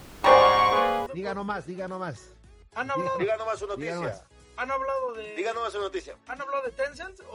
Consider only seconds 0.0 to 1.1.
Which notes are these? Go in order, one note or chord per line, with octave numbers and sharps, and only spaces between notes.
G#2 G3 C#4 F#4 C5 D5 A#5 C#6
A#3 G#4 B4